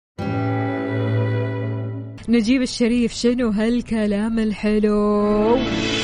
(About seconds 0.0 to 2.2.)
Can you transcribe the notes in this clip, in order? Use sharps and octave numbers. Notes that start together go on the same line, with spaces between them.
A2 G3 C#4 B4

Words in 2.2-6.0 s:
نجيب الشريف. شنو؟ هالكلام الحلو.